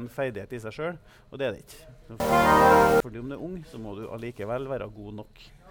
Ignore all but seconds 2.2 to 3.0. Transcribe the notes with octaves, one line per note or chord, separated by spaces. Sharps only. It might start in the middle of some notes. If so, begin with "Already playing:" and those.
Already playing: D#2 D#3 G3
F4 F5
D#4 D#5
C4 C5
A#3 A#4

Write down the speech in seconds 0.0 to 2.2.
en ferdighet i seg sjøl, og det er det ikke.